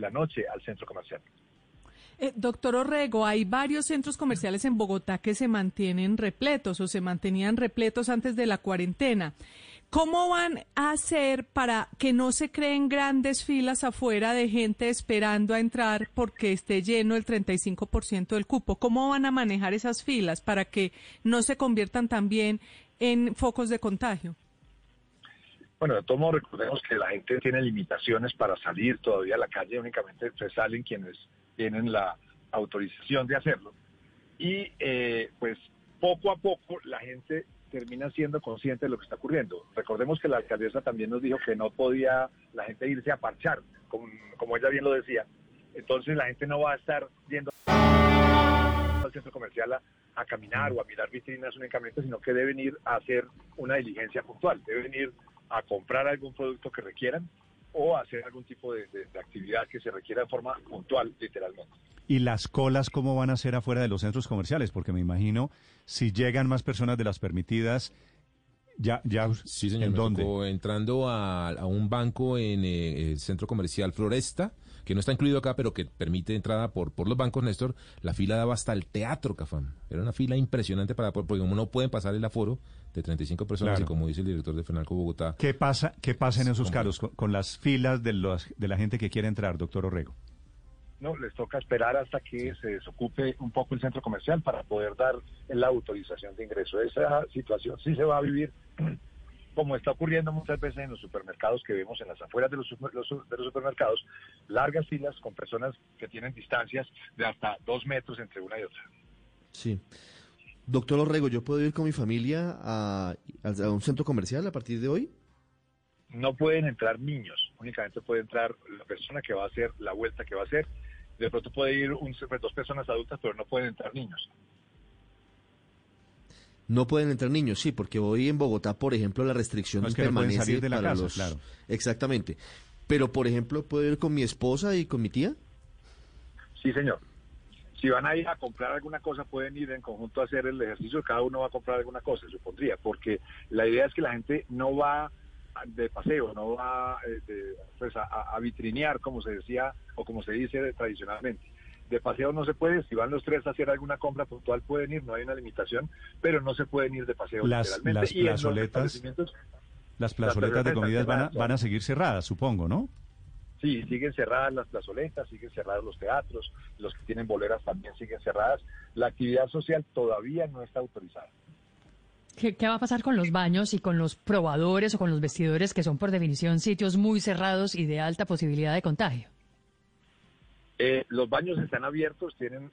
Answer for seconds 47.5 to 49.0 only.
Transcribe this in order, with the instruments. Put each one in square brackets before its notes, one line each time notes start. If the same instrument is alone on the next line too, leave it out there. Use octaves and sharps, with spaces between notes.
[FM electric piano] D#2 A2 [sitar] C3 G#3 F#4 [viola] D4